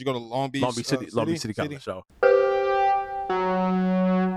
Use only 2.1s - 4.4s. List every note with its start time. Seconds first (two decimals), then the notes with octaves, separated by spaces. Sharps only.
2.23 G4 B4 C5
3.29 F#3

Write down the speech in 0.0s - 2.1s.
you go to Long Beach? Long Beach City, uh, Long Beach City College. So,